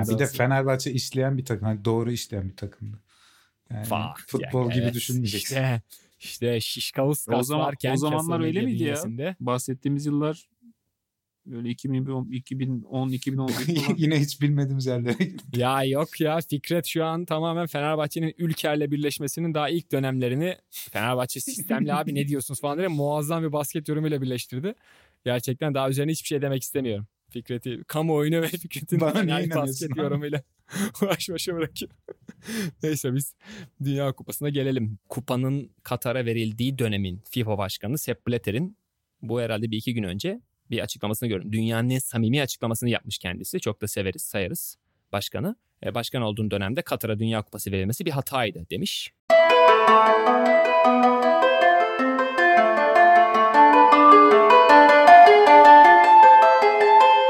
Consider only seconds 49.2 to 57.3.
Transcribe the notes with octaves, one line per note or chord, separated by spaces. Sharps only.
E4
B4
A3
A3
E4
B3
E4
B4
B3
B3
E4
C5
F4
A4
C4
C5
F4
A3
D4
F4
A3
A3
D4
B4
D4
G#4
A3
B4
D4
D4
F4
G#4
D4
D4
F4
A5
C5
E5
G#4
A5
C5